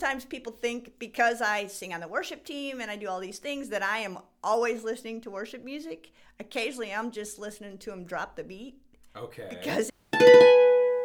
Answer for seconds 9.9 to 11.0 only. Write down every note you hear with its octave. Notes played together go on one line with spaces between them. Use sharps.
A5
B4
B5
B4
G#5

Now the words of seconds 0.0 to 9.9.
times people think because I sing on the worship team and I do all these things that I am always listening to worship music. Occasionally I'm just listening to them drop the beat. Okay. Because